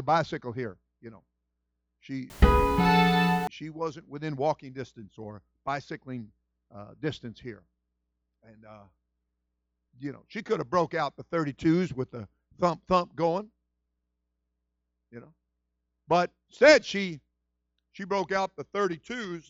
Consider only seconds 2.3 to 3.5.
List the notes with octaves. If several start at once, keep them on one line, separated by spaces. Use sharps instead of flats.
C#4 G#4 B4
F3 A4 F#5 A5